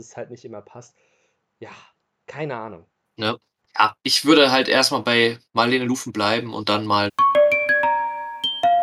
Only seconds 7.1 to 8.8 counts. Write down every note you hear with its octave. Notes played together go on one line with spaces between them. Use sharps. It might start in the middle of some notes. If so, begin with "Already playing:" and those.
C#6
D5
D7
G#6
A#5
G7
F5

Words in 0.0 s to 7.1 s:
das halt nicht immer passt. Ja, keine Ahnung. Ja, ich würde halt erstmal bei Marlene Lufen bleiben und dann mal